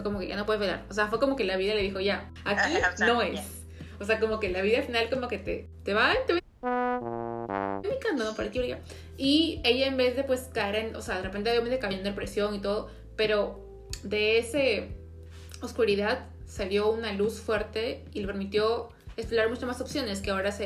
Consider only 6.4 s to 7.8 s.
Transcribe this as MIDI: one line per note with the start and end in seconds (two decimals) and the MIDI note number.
6.64 6.97 59
7.02 7.46 46
7.49 7.78 43